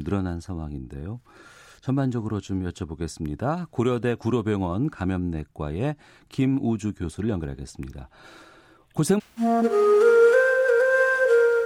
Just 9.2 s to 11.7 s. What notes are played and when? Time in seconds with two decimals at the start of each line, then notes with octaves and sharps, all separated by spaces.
9.38 A#3
9.63 A#4
9.70 G#4
10.01 A#4
10.33 C5
10.69 A#4
10.80 C5
11.28 A#4